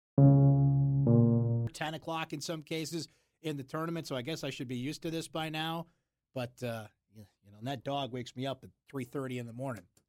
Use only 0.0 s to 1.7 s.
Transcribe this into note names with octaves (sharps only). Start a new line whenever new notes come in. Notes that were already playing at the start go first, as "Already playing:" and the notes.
C#2 C#3
A#2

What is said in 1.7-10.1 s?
10 o'clock in some cases in the tournament. So I guess I should be used to this by now. But uh, You know, and that dog wakes me up at 3:30 in the morning.